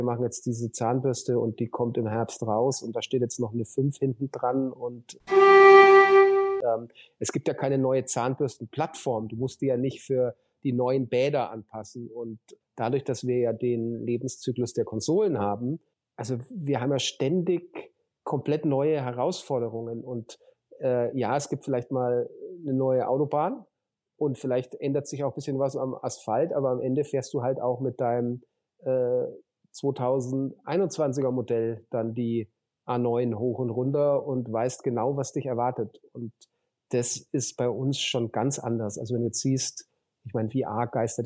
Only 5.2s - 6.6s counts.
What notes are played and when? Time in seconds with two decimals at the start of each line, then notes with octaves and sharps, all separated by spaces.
5.32 G4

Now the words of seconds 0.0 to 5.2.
machen jetzt diese Zahnbürste und die kommt im Herbst raus und da steht jetzt noch eine 5 hinten dran und